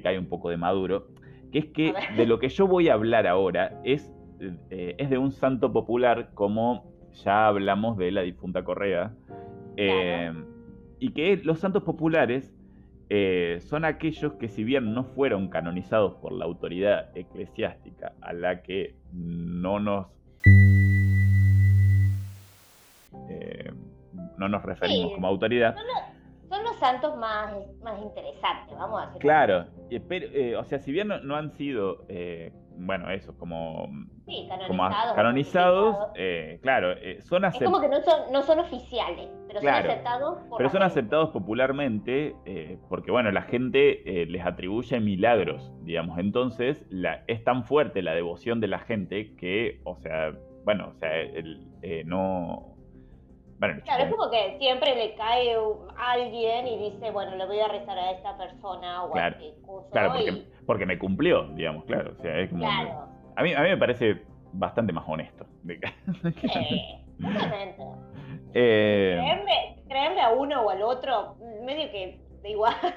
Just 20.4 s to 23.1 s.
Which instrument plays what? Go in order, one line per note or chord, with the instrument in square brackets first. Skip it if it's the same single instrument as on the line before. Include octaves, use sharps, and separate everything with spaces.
[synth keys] G2 B6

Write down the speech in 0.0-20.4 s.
cae un poco de maduro, que es que A de lo que yo voy a hablar ahora es, eh, es de un santo popular, como ya hablamos de la difunta Correa, eh, y que los santos populares eh, son aquellos que si bien no fueron canonizados por la autoridad eclesiástica a la que no nos,